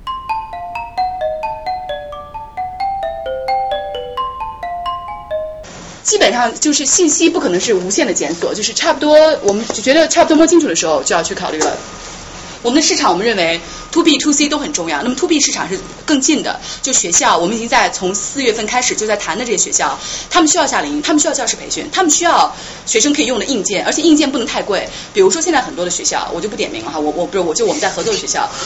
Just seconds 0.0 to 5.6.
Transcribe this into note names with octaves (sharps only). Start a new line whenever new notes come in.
C6
A5
F5
A#5
F#5
D#5
A5
F#5
D5
D6
A5
F#5
G5
E5
C5
G5
D5
B4
C6
A5
F5
C6
G#5
D#5